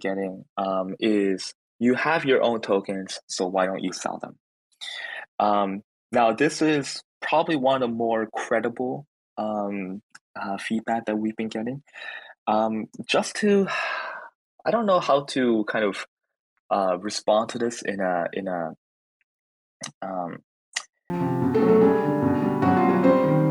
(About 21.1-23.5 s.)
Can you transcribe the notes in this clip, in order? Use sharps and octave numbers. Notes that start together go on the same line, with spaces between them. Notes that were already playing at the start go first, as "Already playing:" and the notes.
Already playing: F3
C3
B2
A3 A4
F#3
A3 A4
G3 G#3 G#4
D3
B2
G3
B2 F#3 F#4
F4
G3
F#3 F#4
G3 C4 C5
D#3